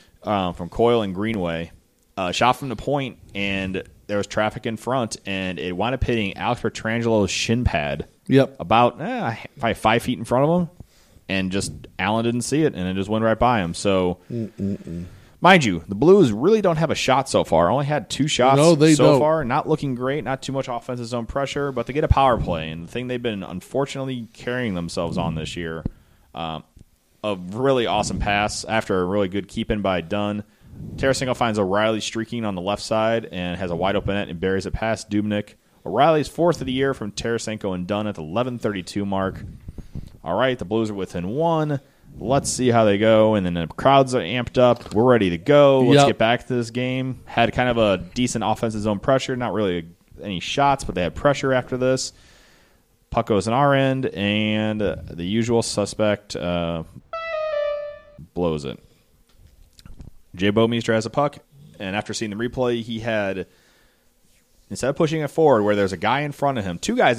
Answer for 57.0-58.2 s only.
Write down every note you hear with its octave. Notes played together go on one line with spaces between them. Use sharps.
E5
D#5
D5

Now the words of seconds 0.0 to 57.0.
um, from Coyle and Greenway. Uh, shot from the point, and there was traffic in front, and it wound up hitting Alex Pietrangelo's shin pad Yep. about eh, probably five feet in front of him, and just Allen didn't see it, and it just went right by him. So, mm, mm, mm. mind you, the Blues really don't have a shot so far. Only had two shots No, they so don't. far. Not looking great. Not too much offensive zone pressure, but they get a power play, and the thing they've been unfortunately carrying themselves on this year. Um, a really awesome pass after a really good keep in by Dunn. Tarasenko finds O'Reilly streaking on the left side and has a wide open net and buries it past Dubnyk. O'Reilly's fourth of the year from Tarasenko and Dunn at the 11:32 mark. All right, the Blues are within one. Let's see how they go, and then the crowds are amped up. We're ready to go. Let's Yep. get back to this game. Had kind of a decent offensive zone pressure, not really any shots, but they had pressure after this. Puck goes in our end, and uh, the usual suspect uh,